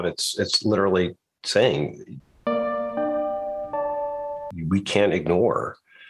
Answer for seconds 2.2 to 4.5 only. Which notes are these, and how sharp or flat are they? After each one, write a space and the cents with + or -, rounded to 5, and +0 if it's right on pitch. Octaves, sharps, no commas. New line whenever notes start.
A#3 +0 D5 +10
D4 +35 D5 +30 G5 +0
D5 -25 A5 +0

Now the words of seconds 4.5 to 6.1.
we can't ignore